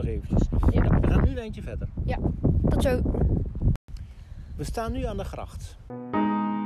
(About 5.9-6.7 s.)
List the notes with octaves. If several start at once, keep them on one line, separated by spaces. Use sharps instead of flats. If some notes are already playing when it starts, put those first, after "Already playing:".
Already playing: B2 B3
G#3 D#4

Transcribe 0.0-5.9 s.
eventjes. Ja. Nou, we gaan nu een eindje verder. Tot zo. We staan nu aan de gracht.